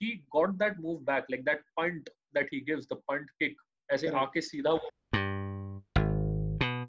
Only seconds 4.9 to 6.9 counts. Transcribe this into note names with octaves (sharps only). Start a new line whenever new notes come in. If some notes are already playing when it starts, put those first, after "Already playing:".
G2
G#1
B2